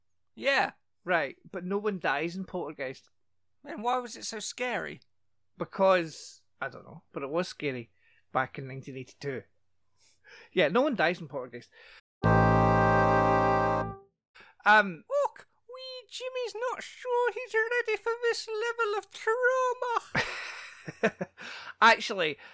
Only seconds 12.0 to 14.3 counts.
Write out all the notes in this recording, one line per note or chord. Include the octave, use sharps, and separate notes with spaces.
A1 C#4 D#4 G4 C5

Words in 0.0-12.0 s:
Yeah. Right, but no one dies in Poltergeist. Man, why was it so scary? Because, I don't know, but it was scary back in 1982. Yeah, no one dies in Poltergeist.